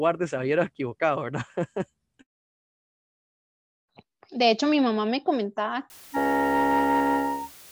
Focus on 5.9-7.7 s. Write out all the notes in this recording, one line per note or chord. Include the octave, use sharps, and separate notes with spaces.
C#2 C#4 A#5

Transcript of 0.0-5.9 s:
guarde se había equivocado, ¿verdad? De hecho, mi mamá me comentaba